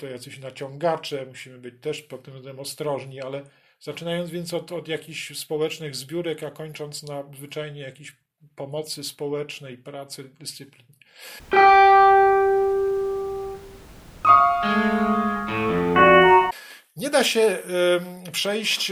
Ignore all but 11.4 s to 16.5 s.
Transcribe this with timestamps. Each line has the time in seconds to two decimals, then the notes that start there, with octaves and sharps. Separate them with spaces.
11.53 G4 G5
14.25 F5 C#6 D#6
14.63 G#3 A3
15.48 A2 A4
15.69 F2
15.96 F#4 D5
16.23 A#5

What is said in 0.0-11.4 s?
to jacyś naciągacze, musimy być też pod tym względem ostrożni, ale zaczynając więc od, od jakichś społecznych zbiórek, a kończąc na zwyczajnie jakichś pomocy społecznej, pracy, dyscypliny.